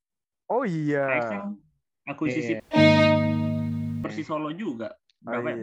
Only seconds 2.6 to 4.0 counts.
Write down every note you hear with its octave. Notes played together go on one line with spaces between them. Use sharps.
G#2 D#3 A#3 D#4